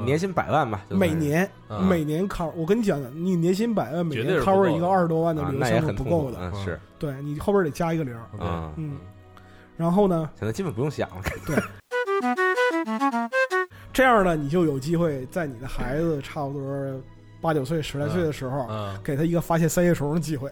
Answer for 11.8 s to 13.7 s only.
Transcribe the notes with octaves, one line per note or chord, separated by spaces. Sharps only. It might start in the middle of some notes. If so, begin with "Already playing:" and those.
B4
G4
B3
F#4
B4
E4
A3
C#4
A#3
C5
F#4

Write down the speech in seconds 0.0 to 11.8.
年薪百万吧，每年嗯。每年 cover，我跟你讲，你年薪百万，每 cover 一个二十多万的啊旅，游项目不够的，嗯，是，对你后边得加一个零，嗯。嗯，然后呢，现在基本不用想了，对